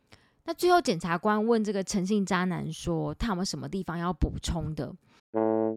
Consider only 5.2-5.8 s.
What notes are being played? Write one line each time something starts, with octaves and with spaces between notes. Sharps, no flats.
A2